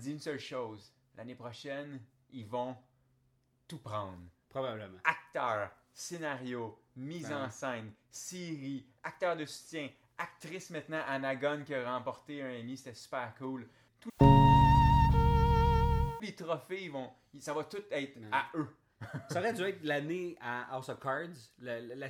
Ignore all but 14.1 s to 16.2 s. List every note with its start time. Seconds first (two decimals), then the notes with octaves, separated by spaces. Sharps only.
14.21 D1 B1 C#3 A#5
15.13 A#4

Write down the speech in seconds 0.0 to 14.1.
dit une seule chose. L'année prochaine, ils vont tout prendre. Probablement. Acteurs, scénario, mise Ben en scène, série, acteur de soutien, actrice maintenant, Anna Gunn qui a remporté un Emmy, c'était super cool. Tous